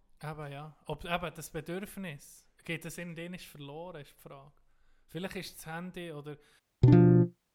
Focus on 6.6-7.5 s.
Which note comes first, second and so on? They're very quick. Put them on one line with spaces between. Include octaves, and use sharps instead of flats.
B2 D4 F3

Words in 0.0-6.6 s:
Eben, ja. Ob, eben, das Bedürfnis. geht das irgendwann ist verloren, ist die Frage. Vielleicht ist das Handy oder